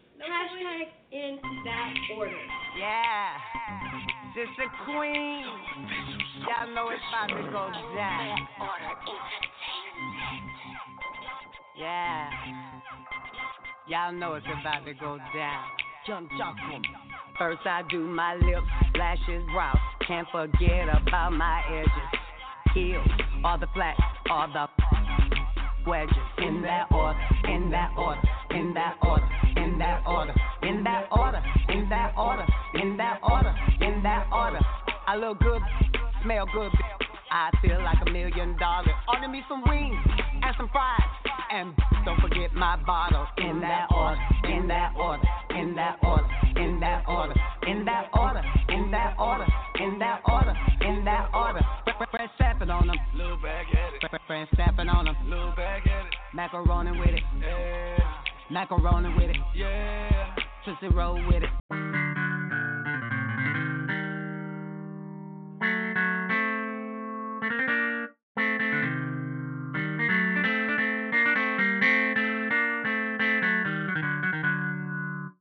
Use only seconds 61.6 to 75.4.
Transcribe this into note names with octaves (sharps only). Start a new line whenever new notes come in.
D#3 G3
D3 F#3
D3 F#3
A#2 D3
D3
C3
A#2
A2 C3
A#2
C3
D3
C3 D#3
D#3 G3
F#3 A3
F#3 A3
A3 C4
A3
A#3
C4
A#3 D4
A3 C4
A3 C4
D3
C3 D#3
D#3 G3
A#3
F#3 A3
D4
A3 C4
D4
A3 C4
A#3 D4
D4
A3 C4
G3 A#3
A3 C4
A3 C4
A#3 D4
A3 C4
A3 C4
F#3 A3
D#3 G3
F#3
D#3
D3 F#3
F#3
D#3
D3 F#3